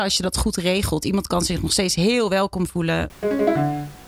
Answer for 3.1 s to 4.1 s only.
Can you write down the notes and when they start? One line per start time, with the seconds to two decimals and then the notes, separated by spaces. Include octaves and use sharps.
3.23 G#3
3.31 C#4
3.39 G#3
3.47 E4
3.55 D3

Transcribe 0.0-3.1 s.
als je dat goed regelt. Iemand kan zich nog steeds heel welkom voelen.